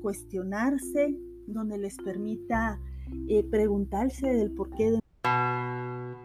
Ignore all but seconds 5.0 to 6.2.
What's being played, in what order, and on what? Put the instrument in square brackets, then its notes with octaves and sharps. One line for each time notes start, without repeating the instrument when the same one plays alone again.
[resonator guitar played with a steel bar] B2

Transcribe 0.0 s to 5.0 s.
cuestionarse, donde les permita eh, preguntarse del porqué de